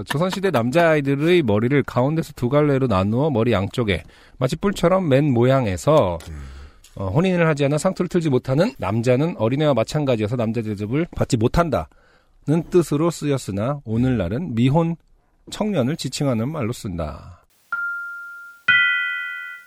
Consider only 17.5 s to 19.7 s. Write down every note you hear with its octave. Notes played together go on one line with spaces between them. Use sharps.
F6
F6 F#6 B6 D#7 G7